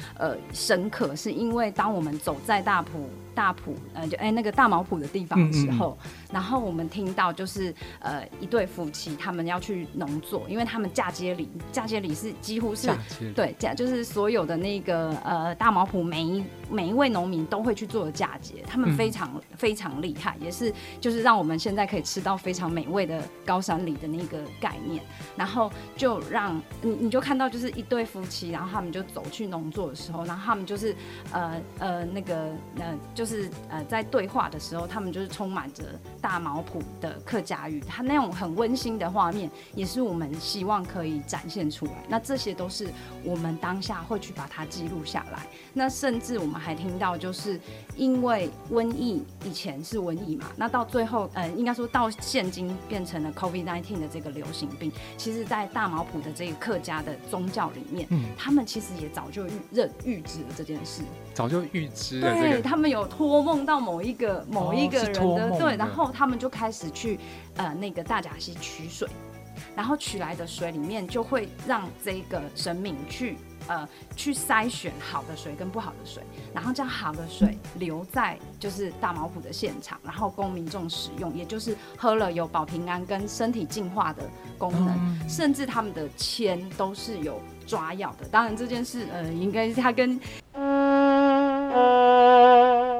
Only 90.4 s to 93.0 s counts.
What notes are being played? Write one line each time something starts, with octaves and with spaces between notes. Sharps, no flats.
C#4
B3